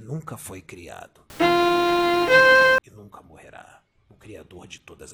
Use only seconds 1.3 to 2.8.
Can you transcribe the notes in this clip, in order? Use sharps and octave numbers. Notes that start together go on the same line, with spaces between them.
F4
C5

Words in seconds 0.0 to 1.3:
nunca foi criado